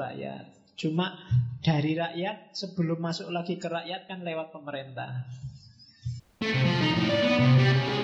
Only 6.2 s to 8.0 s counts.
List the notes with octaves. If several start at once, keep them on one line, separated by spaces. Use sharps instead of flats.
A3
C3
F3
D#4
A2
D5
B3
C3
G3
C#3
G#3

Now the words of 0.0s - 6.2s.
rakyat. Cuma dari rakyat sebelum masuk lagi ke rakyat kan lewat pemerintah.